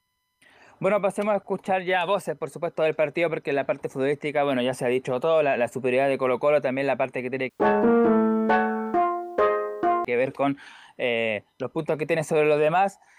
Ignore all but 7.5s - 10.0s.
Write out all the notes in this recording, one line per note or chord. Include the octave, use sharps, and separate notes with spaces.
G#3 A4 C#5 F#5 A5
A#3
A3 E4
A4 C#5 F#5 A5
F4
G#4 C5 D#5
F4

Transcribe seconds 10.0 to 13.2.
que ver con eh, los puntos que tiene sobre los demás.